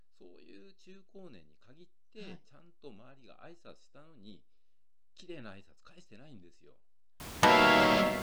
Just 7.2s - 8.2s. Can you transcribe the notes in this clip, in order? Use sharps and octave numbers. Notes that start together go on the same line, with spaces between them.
B2 G3 A#3 D#4 C#5 E5 F5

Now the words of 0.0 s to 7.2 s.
そういう中高年に限って、はい。ちゃんと周りが挨拶したのに綺麗な挨拶返してないんですよ。